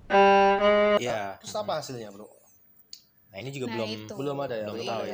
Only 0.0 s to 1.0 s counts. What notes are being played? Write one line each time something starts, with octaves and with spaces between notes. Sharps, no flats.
G3
G#3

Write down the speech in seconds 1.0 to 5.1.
Iya. Terus apa hasilnya, Bro? Nah, ini juga Nah, belum itu. Belum ada ya, belum belum tahu ada.